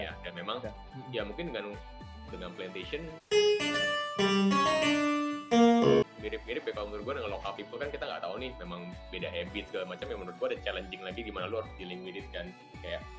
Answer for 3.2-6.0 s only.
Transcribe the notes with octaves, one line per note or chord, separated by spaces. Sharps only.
G#4
D4
D5
G3
C#4
D#4
D4
A#3
C#2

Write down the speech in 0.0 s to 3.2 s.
ya dan memang Ada. Ya mungkin dengan dengan plantation